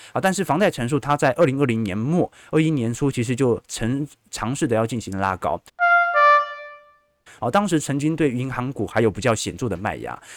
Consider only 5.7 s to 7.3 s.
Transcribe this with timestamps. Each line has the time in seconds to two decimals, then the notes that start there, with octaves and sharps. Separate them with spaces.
5.81 F5
6.15 D5